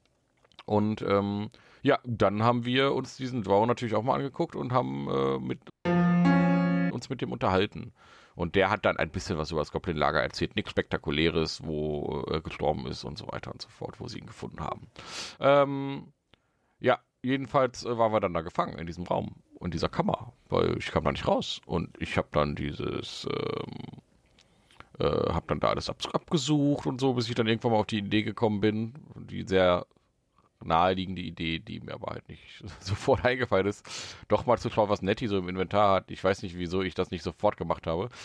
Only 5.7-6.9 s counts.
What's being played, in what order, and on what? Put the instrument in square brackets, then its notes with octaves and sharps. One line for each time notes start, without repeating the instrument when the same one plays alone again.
[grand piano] F3
C#4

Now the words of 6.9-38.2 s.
uns mit dem unterhalten. Und der hat dann ein bisschen was über das Goblin-Lager erzählt. Nichts Spektakuläres, wo er äh, gestorben ist und so weiter und so fort, wo sie ihn gefunden haben. Ähm, ja, jedenfalls äh, waren wir dann da gefangen in diesem Raum, in dieser Kammer, weil ich kam da nicht raus. Und ich habe dann dieses, ähm, äh, habe dann da alles ab abgesucht und so, bis ich dann irgendwann mal auf die Idee gekommen bin, die sehr naheliegende Idee, die mir aber halt nicht sofort eingefallen ist, doch mal zu schauen, was Nettie so im Inventar hat. Ich weiß nicht, wieso ich das nicht sofort gemacht habe.